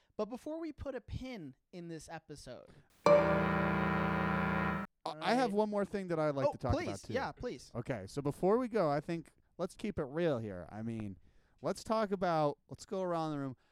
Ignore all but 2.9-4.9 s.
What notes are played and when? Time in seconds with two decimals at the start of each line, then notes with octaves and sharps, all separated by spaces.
3.06 D#2 A2 E3 G3 D5